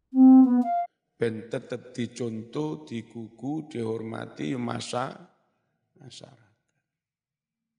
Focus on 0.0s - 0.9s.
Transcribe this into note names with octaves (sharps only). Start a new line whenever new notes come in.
C4
B3
F5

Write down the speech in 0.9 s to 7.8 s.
ben tetap dicontoh, digugu, dihormati masa masyarakat.